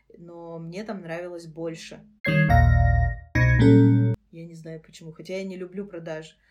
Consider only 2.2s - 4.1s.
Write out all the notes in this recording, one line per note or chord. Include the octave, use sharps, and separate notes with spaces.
D#3 G3 C#5 G#6 C7
A1 D#2 A#2 D5 F5 A#6
C2 B2 D#4 G#6 A#6 C#7
A#2 F#3 G3 C#4 A4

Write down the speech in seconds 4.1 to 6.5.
Я не знаю почему, хотя я не люблю продажи,